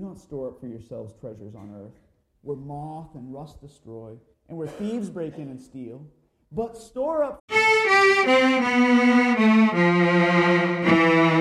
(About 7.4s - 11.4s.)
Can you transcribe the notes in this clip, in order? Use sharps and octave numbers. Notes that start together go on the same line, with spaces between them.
A4
G4
C4
B3
A3
F3
E3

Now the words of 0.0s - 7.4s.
not store up for yourselves treasures on earth, where moth and rust destroy, and where thieves break in and steal. But store up